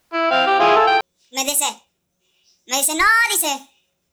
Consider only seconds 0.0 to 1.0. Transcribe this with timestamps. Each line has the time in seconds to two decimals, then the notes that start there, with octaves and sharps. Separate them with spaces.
0.14 E4
0.31 C4 F5
0.47 G4
0.60 E4 F4 G#4
0.76 A4
0.87 G5